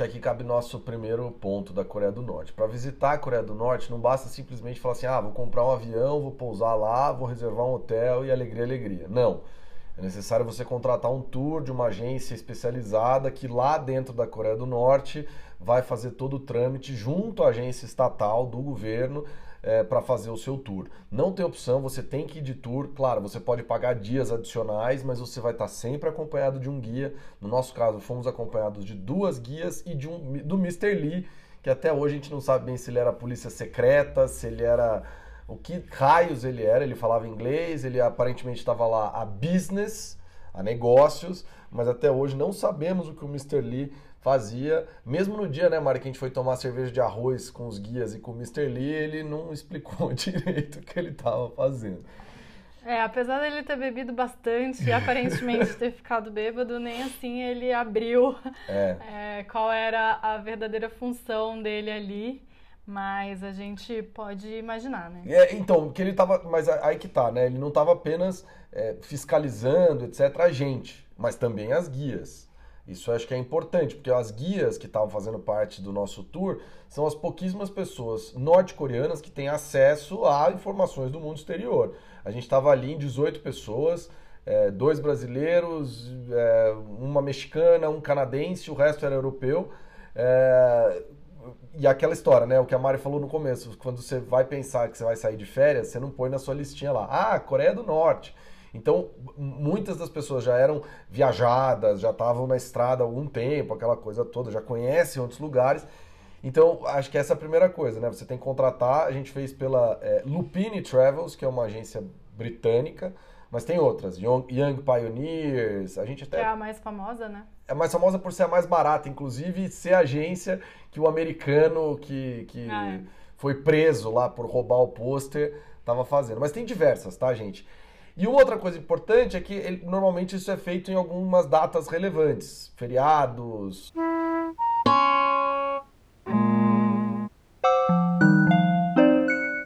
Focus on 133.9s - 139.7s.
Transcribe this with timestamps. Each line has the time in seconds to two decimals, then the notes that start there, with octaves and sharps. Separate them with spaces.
133.95 E4
134.59 A#5
134.86 C#4 C6
136.27 A#2 G#3
137.64 C5 F#5 D6 E6
137.89 F3
138.21 D#3 G3 D#4 F#6
138.47 F3 F5
138.96 C4 D#4 C5 D5
139.28 F#6 C#7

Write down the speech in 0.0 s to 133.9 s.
aqui cabe nosso primeiro ponto da Coreia do Norte. Para visitar a Coreia do Norte, não basta simplesmente falar assim: ah, vou comprar um avião, vou pousar lá, vou reservar um hotel e alegria, alegria. Não. É necessário você contratar um tour de uma agência especializada que lá dentro da Coreia do Norte vai fazer todo o trâmite junto à agência estatal do governo é, para fazer o seu tour. Não tem opção, você tem que ir de tour. Claro, você pode pagar dias adicionais, mas você vai estar sempre acompanhado de um guia. No nosso caso, fomos acompanhados de duas guias e de um, do Mr. Lee, que até hoje a gente não sabe bem se ele era polícia secreta, se ele era o que raios ele era. Ele falava inglês, ele aparentemente estava lá a business, a negócios, mas até hoje não sabemos o que o Mr. Lee fazia. Mesmo no dia, né, Mari, que a gente foi tomar cerveja de arroz com os guias e com o Mr. Lee, ele não explicou direito o que ele estava fazendo. É, apesar dele ter bebido bastante e aparentemente ter ficado bêbado, nem assim ele abriu é. É, qual era a verdadeira função dele ali. Mas a gente pode imaginar, né? É, então, que ele tava. Mas aí que tá, né? Ele não estava apenas é, fiscalizando, etc., a gente, mas também as guias. Isso acho que é importante, porque as guias que estavam fazendo parte do nosso tour são as pouquíssimas pessoas norte-coreanas que têm acesso a informações do mundo exterior. A gente estava ali em 18 pessoas, é, dois brasileiros, é, uma mexicana, um canadense, o resto era europeu. É, e aquela história, né? O que a Mari falou no começo, quando você vai pensar que você vai sair de férias, você não põe na sua listinha lá, ah, Coreia do Norte. Então, muitas das pessoas já eram viajadas, já estavam na estrada há algum tempo, aquela coisa toda, já conhecem outros lugares. Então, acho que essa é a primeira coisa, né? Você tem que contratar. A gente fez pela é, Lupini Travels, que é uma agência britânica. Mas tem outras, Young, Young Pioneers, a gente até... Que é a mais famosa, né? É mais famosa por ser a mais barata, inclusive ser a agência que o americano que, que ah, é. foi preso lá por roubar o pôster estava fazendo. Mas tem diversas, tá, gente? E uma outra coisa importante é que ele, normalmente isso é feito em algumas datas relevantes, feriados,